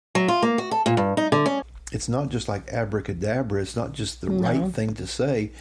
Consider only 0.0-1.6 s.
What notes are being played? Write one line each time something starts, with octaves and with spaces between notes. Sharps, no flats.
F#3
F4
A#3
F#4
A4
A#2
G2
D#4
D3
C#4